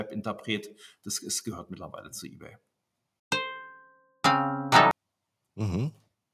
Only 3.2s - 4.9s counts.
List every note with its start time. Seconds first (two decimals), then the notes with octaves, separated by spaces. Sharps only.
3.32 C5
4.24 C#3 C4 F5
4.72 C3 E3 F#3 G3 D#4 A4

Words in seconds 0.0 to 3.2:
Webinterpret, das ist, gehört mittlerweile zu eBay.